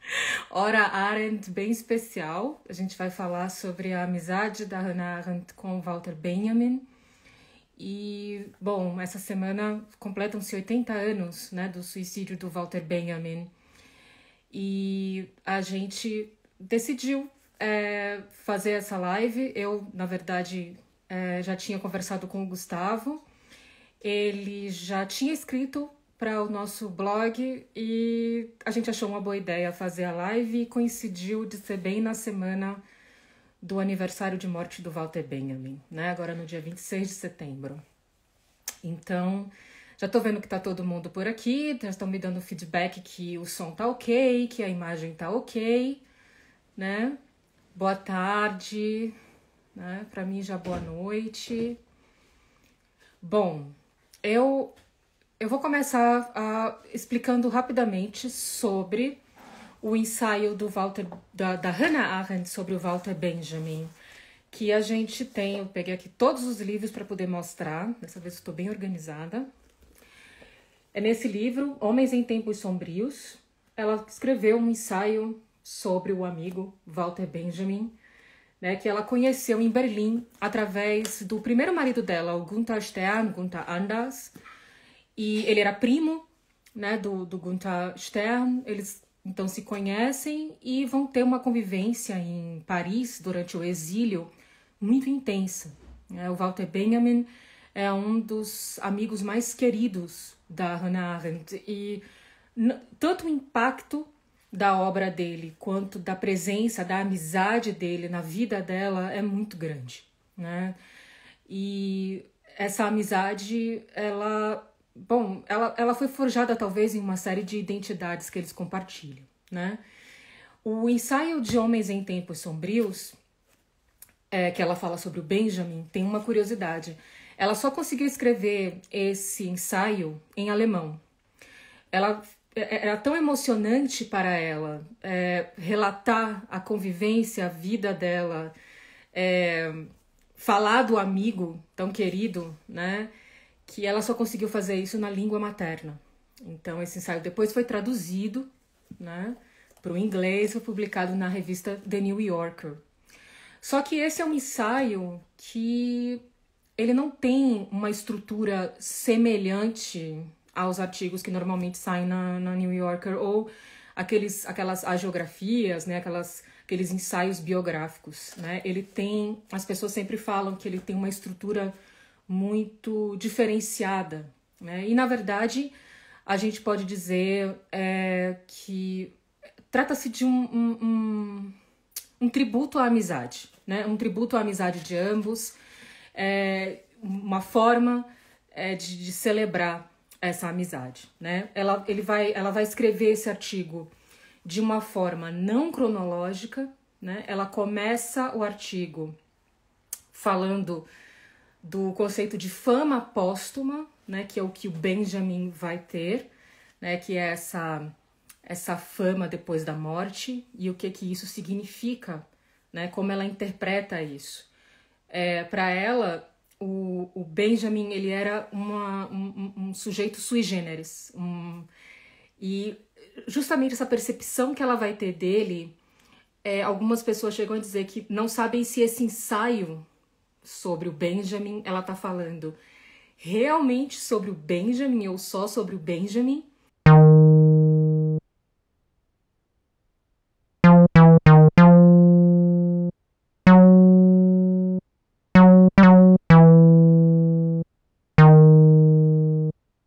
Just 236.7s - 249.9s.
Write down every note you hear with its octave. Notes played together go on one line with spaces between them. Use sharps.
D#3
F3
E3
D#3
F3
F#3
F#3
G3
F#3
E3
D#3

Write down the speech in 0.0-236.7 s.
hora Arendt bem especial. A gente vai falar sobre a amizade da Hannah Arendt com Walter Benjamin. E, bom, essa semana completam-se 80 anos né, do suicídio do Walter Benjamin. E a gente decidiu é, fazer essa live. Eu, na verdade, é, já tinha conversado com o Gustavo. Ele já tinha escrito para o nosso blog e a gente achou uma boa ideia fazer a live e coincidiu de ser bem na semana do aniversário de morte do Walter Benjamin, né? Agora no dia 26 de setembro. Então, já tô vendo que tá todo mundo por aqui, já estão me dando feedback que o som tá ok, que a imagem tá ok, né? Boa tarde, né? Para mim já boa noite. Bom, eu eu vou começar uh, explicando rapidamente sobre o ensaio do Walter da, da Hannah Arendt sobre o Walter Benjamin, que a gente tem, eu peguei aqui todos os livros para poder mostrar. Dessa vez estou bem organizada. É nesse livro, Homens em Tempos Sombrios, ela escreveu um ensaio sobre o amigo Walter Benjamin, né, que ela conheceu em Berlim através do primeiro marido dela, o Gunther Stern, Gunther Anders, e ele era primo né, do, do Gunther Stern. Eles então se conhecem e vão ter uma convivência em Paris durante o exílio muito intensa. Né. O Walter Benjamin é um dos amigos mais queridos da Hannah Arendt e tanto o impacto da obra dele quanto da presença, da amizade dele na vida dela é muito grande, né? E essa amizade, ela, bom, ela, ela foi forjada talvez em uma série de identidades que eles compartilham, né? O ensaio de Homens em Tempos Sombrios, é, que ela fala sobre o Benjamin, tem uma curiosidade. Ela só conseguiu escrever esse ensaio em alemão. Ela era tão emocionante para ela é, relatar a convivência, a vida dela, é, falar do amigo tão querido, né? Que ela só conseguiu fazer isso na língua materna. Então esse ensaio depois foi traduzido, né? Para o inglês, foi publicado na revista The New Yorker. Só que esse é um ensaio que ele não tem uma estrutura semelhante aos artigos que normalmente saem na, na New Yorker ou aqueles, aquelas agiografias, né, aquelas, aqueles ensaios biográficos. Né? Ele tem, as pessoas sempre falam que ele tem uma estrutura muito diferenciada. Né? E na verdade, a gente pode dizer é, que trata-se de um, um, um, um, tributo à amizade, né? um tributo à amizade de ambos, é, uma forma é, de, de celebrar essa amizade, né? Ela, ele vai, ela vai escrever esse artigo de uma forma não cronológica, né? Ela começa o artigo falando do conceito de fama póstuma, né? Que é o que o Benjamin vai ter, né? Que é essa essa fama depois da morte e o que que isso significa, né? Como ela interpreta isso. É, Para ela, o, o Benjamin ele era uma, um, um, sujeito sui generis. Um, e justamente essa percepção que ela vai ter dele, é, algumas pessoas chegam a dizer que não sabem se esse ensaio sobre o Benjamin ela está falando realmente sobre o Benjamin ou só sobre o Benjamin,